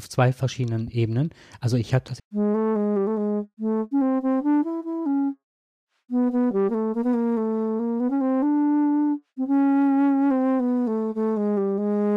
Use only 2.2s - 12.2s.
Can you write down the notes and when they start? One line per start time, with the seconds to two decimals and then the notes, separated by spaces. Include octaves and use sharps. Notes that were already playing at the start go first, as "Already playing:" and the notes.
2.33 G#3
2.54 A3
2.75 G#3
2.96 G3
3.07 A3
3.17 G#3
3.59 A3
3.92 C#4
4.01 C4
4.22 C4
4.43 D4
4.64 E4
4.84 E4
5.06 C#4
6.10 B3
6.32 B3
6.52 G3
6.70 A#3
6.74 A3
6.94 A#3
7.04 B3
7.13 A#3
7.37 A3
7.79 A#3
8.00 B3
8.10 C#4
8.20 C4
8.42 D4
9.37 C4
9.47 C#4
10.30 C4
10.59 B3
10.87 A3
11.15 A3
11.36 G#3
11.57 G3
11.78 G#3